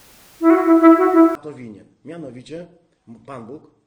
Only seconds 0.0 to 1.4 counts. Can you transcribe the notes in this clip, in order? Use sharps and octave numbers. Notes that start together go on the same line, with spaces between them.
E4
F#4
E4
E4
F#4
E4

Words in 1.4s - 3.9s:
to winien. Mianowicie Pan Bóg